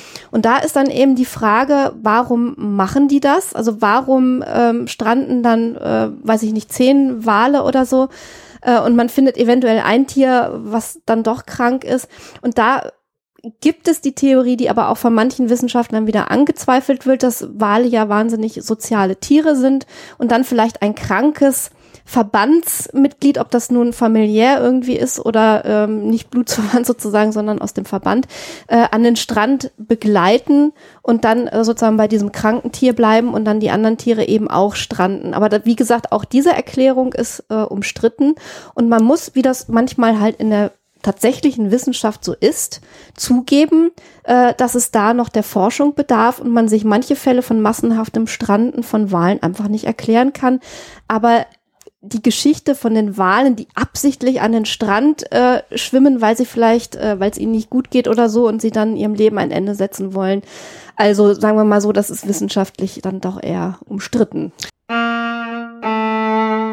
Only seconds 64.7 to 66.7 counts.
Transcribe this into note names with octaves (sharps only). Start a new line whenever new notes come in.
A#3
A3